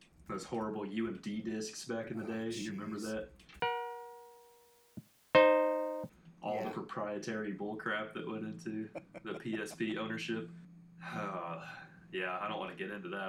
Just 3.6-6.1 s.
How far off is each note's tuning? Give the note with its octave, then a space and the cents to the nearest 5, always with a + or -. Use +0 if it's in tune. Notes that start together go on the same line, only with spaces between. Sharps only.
A#4 +35 F#5 +0
D#4 -15 C5 +0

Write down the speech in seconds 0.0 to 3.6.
Those horrible UMD discs back in the Oh, day. Do you remember that?